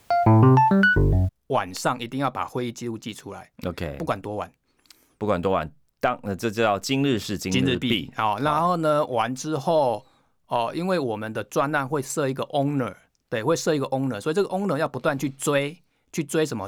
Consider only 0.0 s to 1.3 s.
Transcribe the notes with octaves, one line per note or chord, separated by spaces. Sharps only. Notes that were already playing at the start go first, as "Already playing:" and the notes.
F5
A2
C3
A5
G3
F#6
G1
F#2